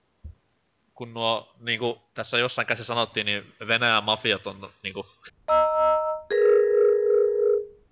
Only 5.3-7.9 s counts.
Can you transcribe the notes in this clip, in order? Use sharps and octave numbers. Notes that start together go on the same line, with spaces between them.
D#5 A#5 E6
G#4 A#4 B4